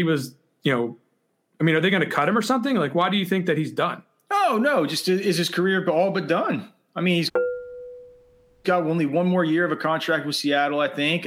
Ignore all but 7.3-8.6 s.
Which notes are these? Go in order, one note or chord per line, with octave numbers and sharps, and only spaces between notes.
B4